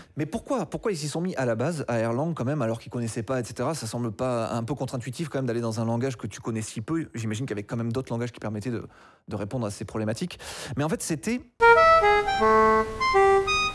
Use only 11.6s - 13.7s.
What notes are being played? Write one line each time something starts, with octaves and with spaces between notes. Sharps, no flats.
A#4
E5
G#4
G5
A3
C6
G4
D#6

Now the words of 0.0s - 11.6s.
Mais pourquoi, pourquoi ils s'y sont mis à la base à Erlang quand même alors qu'ils connaissaient pas, etc. Ça semble pas un peu contre-intuitif quand même d'aller dans un langage que tu connais si peu. J'imagine qu'il y avait quand même d'autres langages qui permettaient de, de répondre à ces problématiques. Mais en fait, c'était